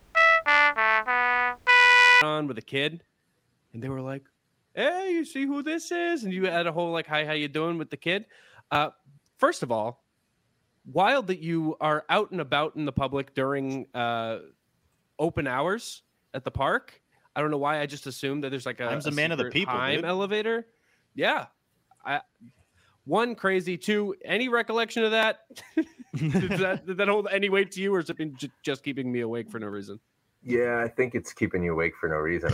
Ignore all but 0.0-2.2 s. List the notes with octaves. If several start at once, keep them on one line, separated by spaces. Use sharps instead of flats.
E5
D4
A3
B3
B4